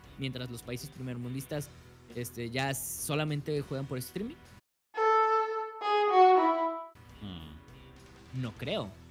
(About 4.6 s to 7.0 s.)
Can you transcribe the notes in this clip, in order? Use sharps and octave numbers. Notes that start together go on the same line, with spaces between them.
A4
G#4
F#4
E4